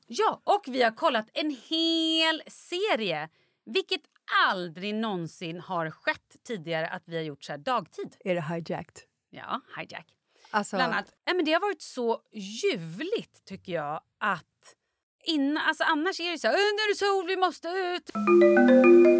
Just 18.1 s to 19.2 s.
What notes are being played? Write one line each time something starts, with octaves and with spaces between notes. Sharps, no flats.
G#3
F4
D5
B3
C5
F4
D#5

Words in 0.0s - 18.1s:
Ja, och vi har kollat en hel serie. Vilket aldrig någonsin har skett tidigare att vi har gjort så här dagtid. Är det hijacked? Ja, hijack. Alltså, Bland annat. Ja, men det har varit så ljuvligt tycker jag att Innan, alltså annars är det så här, "Äh, nu är det sol, vi måste ut,